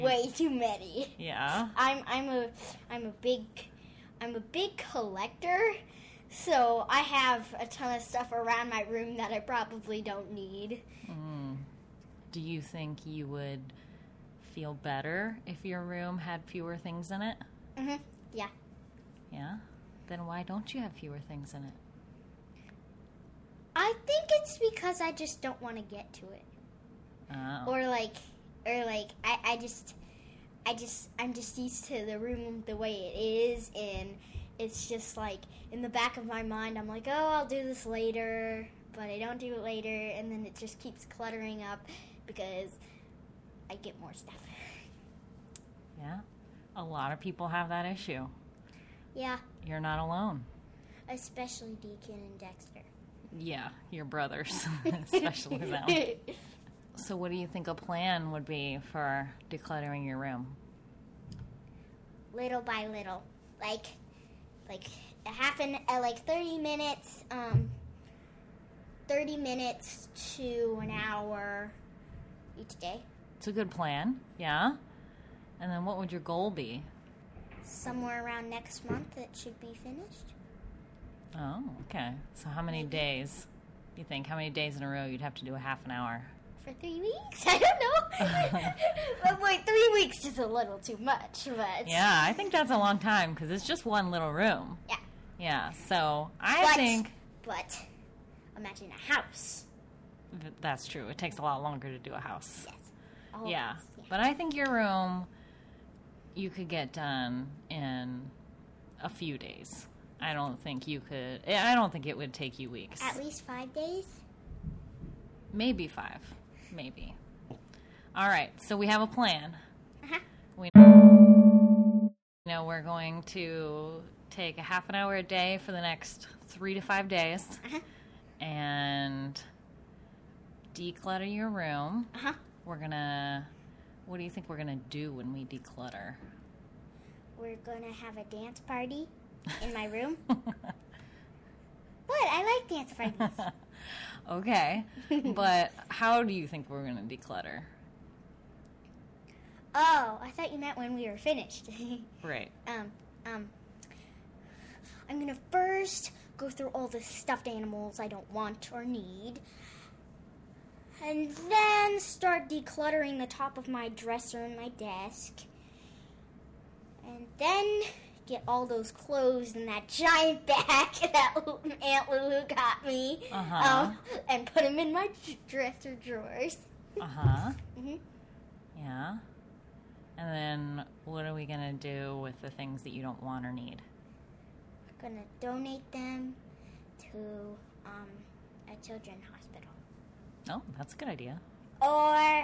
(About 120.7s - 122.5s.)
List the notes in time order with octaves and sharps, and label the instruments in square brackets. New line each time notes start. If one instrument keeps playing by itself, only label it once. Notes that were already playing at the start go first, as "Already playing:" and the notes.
[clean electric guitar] G#3 A3 D5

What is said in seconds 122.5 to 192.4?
know we're going to take a half an hour a day for the next three to five days Uh-huh. and declutter your room. Uh-huh. We're gonna. What do you think we're gonna do when we declutter? We're gonna have a dance party in my room. what? I like dance parties. Okay, but how do you think we're gonna declutter? Oh, I thought you meant when we were finished. Right. um, um, I'm gonna first go through all the stuffed animals I don't want or need, and then start decluttering the top of my dresser and my desk, and then get all those clothes in that giant bag that Aunt Lulu got me, Uh-huh. um, and put them in my dresser drawers. Uh huh. hmm Yeah. And then what are we gonna do with the things that you don't want or need? We're Gonna donate them to um, a children's hospital. Oh, that's a good idea. or